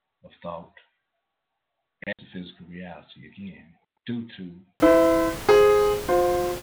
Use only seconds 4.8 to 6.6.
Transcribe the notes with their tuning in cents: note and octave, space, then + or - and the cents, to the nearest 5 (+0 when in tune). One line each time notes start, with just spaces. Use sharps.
E4 -5 C5 -45
G#4 +0 C5 +0
F4 +30 C5 +0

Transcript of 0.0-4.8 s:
of thought as a physical reality again, due to